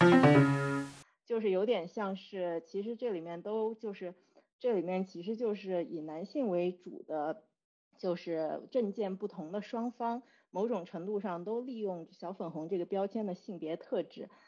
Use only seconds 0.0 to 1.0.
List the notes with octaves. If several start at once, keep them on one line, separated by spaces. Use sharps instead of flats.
F3
C4
D3
C#3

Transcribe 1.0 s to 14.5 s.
就是有点像是其实这里面都就是这里面其实就是以男性为主的。就是政见不同的双方，某种程度上都利用小粉红这个标签的性别特质